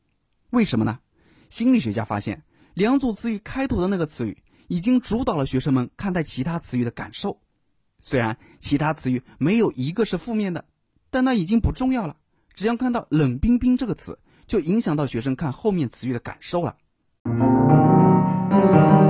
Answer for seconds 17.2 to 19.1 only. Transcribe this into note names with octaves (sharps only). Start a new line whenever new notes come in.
A#2
C3
D3
D#3
F#3
F#3
G3
F#3
D#3
G3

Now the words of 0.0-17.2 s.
为什么呢？心理学家发现，两组词语开头的那个词语已经主导了学生们看待其他词语的感受。虽然其他词语没有一个是负面的。但那已经不重要了，只要看到“冷冰冰”这个词，就影响到学生看后面词语的感受了。